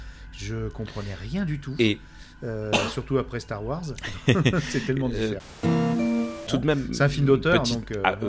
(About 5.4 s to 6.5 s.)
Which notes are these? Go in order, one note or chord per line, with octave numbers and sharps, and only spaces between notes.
C3 E3 A#3 F5
D5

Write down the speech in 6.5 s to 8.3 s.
tout de même, C'est un film d'auteur, donc,